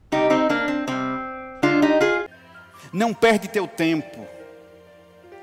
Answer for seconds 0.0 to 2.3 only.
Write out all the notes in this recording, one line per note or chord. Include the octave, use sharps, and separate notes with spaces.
C3 G3 D#4 G4
C4 D#4
A#3 D4
C4
C3 G3 C4
D3 G#3 D4 F4
D#4 G4
F4 G#4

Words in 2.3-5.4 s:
não perde teu tempo.